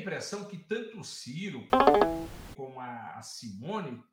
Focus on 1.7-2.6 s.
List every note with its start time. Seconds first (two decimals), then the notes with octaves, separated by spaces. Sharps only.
1.73 C4
1.80 C#4
1.87 D3
1.94 G#3
2.01 E3